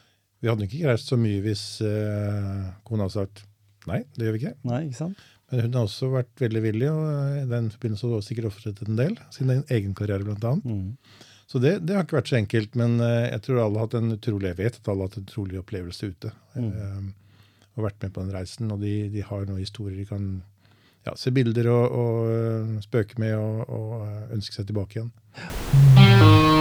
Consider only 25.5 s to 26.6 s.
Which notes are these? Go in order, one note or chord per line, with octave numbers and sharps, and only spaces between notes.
C#3
C3
G3
A#2
G#2 D#3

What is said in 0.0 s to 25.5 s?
vi hadde ikke reist så mye hvis eh, kona hadde sagt nei, det gjør vi ikke. Nei, ikke sant? Men hun har også vært veldig villig, og eh, i den forbindelse har hun sikkert ofret en del. Sin egen karriere, blant annet. Mm. Så det, det, har ikke vært så enkelt, men jeg tror alle har hatt en utrolig, jeg vet at alle har hatt en utrolig opplevelse ute. Mm. og vært med på den reisen. Og de, de har noen historier de kan ja, se bilder og, og spøke med og, og, ønske seg tilbake igjen.